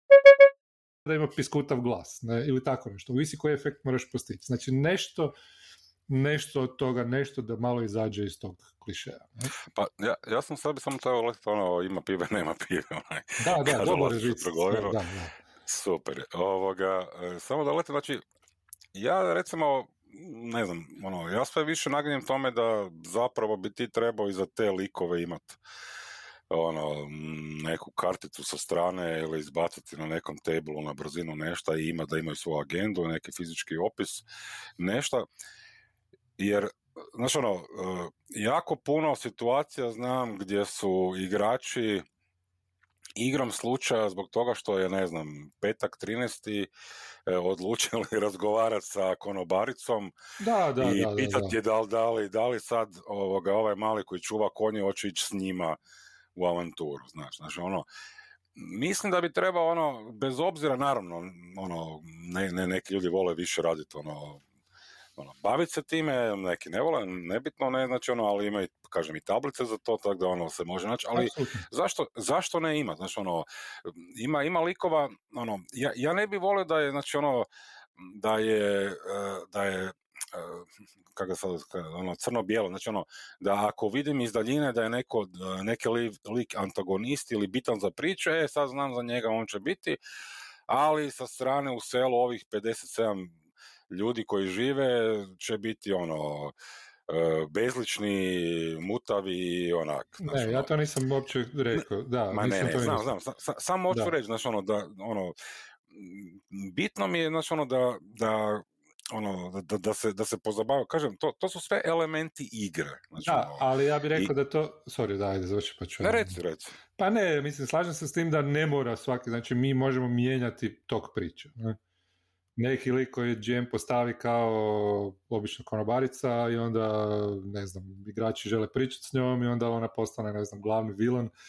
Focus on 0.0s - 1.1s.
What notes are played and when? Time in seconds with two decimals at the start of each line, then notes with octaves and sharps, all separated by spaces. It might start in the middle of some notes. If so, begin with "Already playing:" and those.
0.11 C#5
0.25 C#5
0.40 C#5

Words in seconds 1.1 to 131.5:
da ima piskutav glas. Ne? Ili tako nešto. Visi koji efekt moraš postići. Znači, nešto nešto od toga, nešto da malo izađe iz tog klišeja. Ne? Pa ja, ja sam sebi samo trebao letiti ono, ima pive, nema pive. Onaj. Da, da, dobar je da, da, Super. Ovoga, e, samo da letim, znači, ja recimo, ne znam, ono, ja sve više naginjem tome da zapravo bi ti trebao i za te likove imati ono, neku karticu sa strane ili izbaciti na nekom tablu na brzinu nešto i ima da imaju svoju agendu, neki fizički opis, nešto jer znaš ono, e, jako puno situacija znam gdje su igrači igrom slučaja zbog toga što je, ne znam, petak 13. E, odlučili razgovarati sa konobaricom da, da, i da, pitati je da li, da, li, da li sad ovoga, ovaj mali koji čuva konje hoće ići s njima u avanturu, znaš, znači ono, mislim da bi trebao ono, bez obzira naravno, ono, ne, ne, neki ljudi vole više raditi ono, ono, baviti se time, neki ne vole, nebitno ne, znači ono, ali ima i, kažem, i tablice za to, tako da ono se može naći, ali zašto, zašto ne ima, znači ono, ima, ima likova, ono, ja, ja ne bi volio da je, znači ono, da je, e, da je e, kako sad, ono, crno-bijelo, znači ono, da ako vidim iz daljine da je neko, neki lik antagonist ili bitan za priču, e, sad znam za njega, on će biti, ali sa strane u selu ovih 57 ljudi koji žive će biti ono e, bezlični, mutavi onak. ne, ja ono to nisam uopće rekao. Da, ma ne, ne, znam, znam, samo hoću reći, znaš, ono, da, ono, bitno mi je, znaš, ono, da, da ono, da, da, se, da se pozabavaju, kažem, to, to su sve elementi igre. Znači, da, ono, ali ja bih rekao da to, sorry, da, ajde, završi pa ću. Ne, reci, reci. Pa ne, mislim, slažem se s tim da ne mora svaki, znači mi možemo mijenjati tok priče. Ne? Neki lik koji GM postavi kao obična konobarica i onda, ne znam, igrači žele pričati s njom i onda ona postane, ne znam, glavni vilan